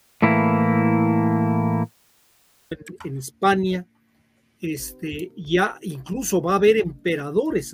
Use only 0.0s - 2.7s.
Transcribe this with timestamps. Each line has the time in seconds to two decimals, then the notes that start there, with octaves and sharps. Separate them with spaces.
0.22 A2 E3 A#3 E4